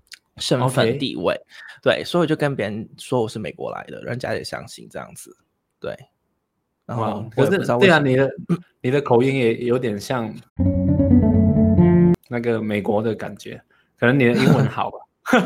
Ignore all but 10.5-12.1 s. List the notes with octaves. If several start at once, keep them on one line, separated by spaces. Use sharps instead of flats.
F#2 C4
C#4
F#2
D3 D4
F#2 C#4
B3
D3 A3
F#2 A3
D3
A3
F#2
D3 F3
D3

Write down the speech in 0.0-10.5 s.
身份地位。对，所以我就跟别人说我是美国来的，人家也相信这样子。对。然后，我是对啊，你的你的口音也有点像